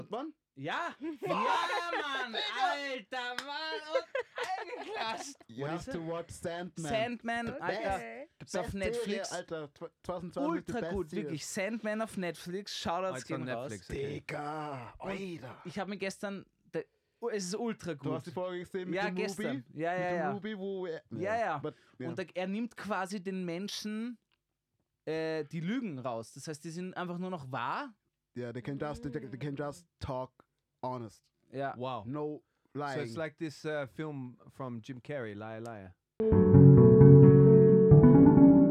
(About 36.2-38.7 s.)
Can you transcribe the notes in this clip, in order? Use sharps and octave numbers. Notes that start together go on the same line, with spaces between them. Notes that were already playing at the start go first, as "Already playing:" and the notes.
Already playing: A3
G2 F#3
C#3 F#3
B2 A3
C#3 F#3
F#3
A3
F#3
D3 E3
B3
G3 C#4
D4
C#4 D4